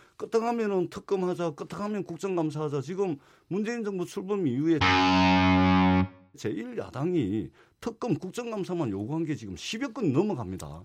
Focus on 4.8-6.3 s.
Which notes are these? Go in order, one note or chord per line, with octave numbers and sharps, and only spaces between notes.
F#2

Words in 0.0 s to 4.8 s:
끄떡하면은 특검하자, 끄떡하면 국정감사하자. 지금 문재인 정부 출범 이후에